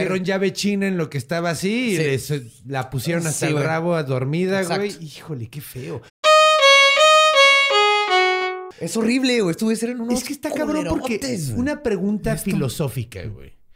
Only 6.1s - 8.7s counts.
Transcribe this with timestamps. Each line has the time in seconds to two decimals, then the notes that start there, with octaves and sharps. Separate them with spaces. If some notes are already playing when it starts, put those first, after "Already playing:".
6.24 D#5
6.61 C#5
6.98 D#5
7.35 C#5
7.72 G#4
8.09 F#4